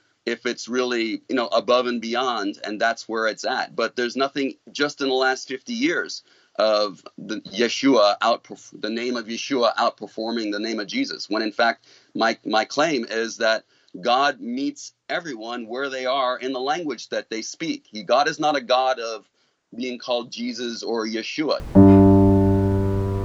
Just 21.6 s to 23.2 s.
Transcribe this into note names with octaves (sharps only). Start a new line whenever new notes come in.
G2